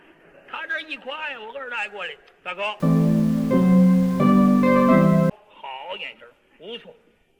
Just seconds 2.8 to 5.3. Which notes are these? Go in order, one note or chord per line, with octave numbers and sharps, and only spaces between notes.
E3 A3 C4 D5
C3 F#3 C4 C5
D3 G3 B3 D5
C5
D5
E3 G3 C4 C5 E5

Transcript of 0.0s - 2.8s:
他这一夸呀，我二大爷过来，大哥，